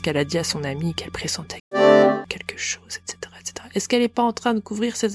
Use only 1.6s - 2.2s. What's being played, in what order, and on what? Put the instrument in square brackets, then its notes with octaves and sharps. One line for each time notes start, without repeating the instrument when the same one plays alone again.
[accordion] D3 A3 C4 G4 D5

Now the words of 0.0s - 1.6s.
qu'elle a dit à son ami, qu'elle pressentait